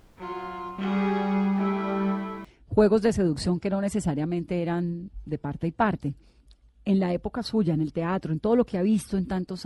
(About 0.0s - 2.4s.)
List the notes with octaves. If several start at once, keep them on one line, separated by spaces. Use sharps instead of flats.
F#3 F4
G3 F#4 G#4
A3 E4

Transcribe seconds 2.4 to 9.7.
juegos de seducción que no necesariamente eran de parte y parte. En la época suya, en el teatro, en todo lo que ha visto en tantos